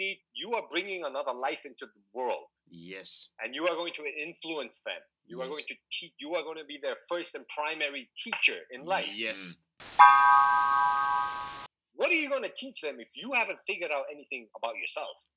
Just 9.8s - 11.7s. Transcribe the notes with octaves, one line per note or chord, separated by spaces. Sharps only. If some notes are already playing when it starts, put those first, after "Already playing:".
G#5 B5 C#6 D#6 G6